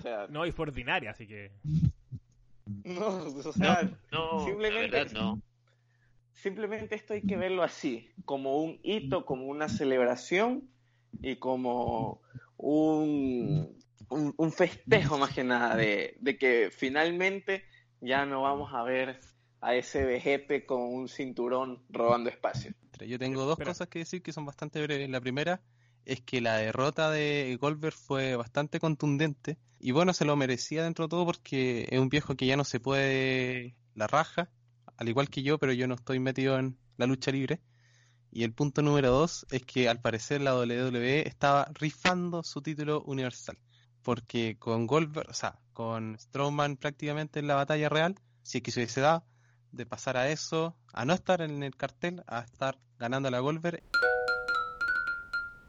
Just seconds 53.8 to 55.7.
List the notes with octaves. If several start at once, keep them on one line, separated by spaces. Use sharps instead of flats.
F6
B4 D#5 F#5 F#6
F6
F6
E6
F6
F#6
F6
F6
F6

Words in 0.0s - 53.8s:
O sea, no, y fue ordinaria, así que. No, o sea, simplemente. no simplemente esto hay que verlo así, como un hito, como una celebración y como un, un, festejo más que nada de, que finalmente ya no vamos a ver a ese vejete con un cinturón robando espacio. Yo tengo dos cosas que decir que son bastante breves. La primera es que la derrota de Goldberg fue bastante contundente y bueno, se lo merecía dentro de todo porque es un viejo que ya no se puede la raja al igual que yo, pero yo no estoy metido en la lucha libre. Y el punto número dos es que al parecer la WWE estaba rifando su título universal. Porque con Goldberg, o sea, con Strowman prácticamente en la batalla real, si es que se hubiese dado, de pasar a eso, a no estar en el cartel, a estar ganando la Goldberg,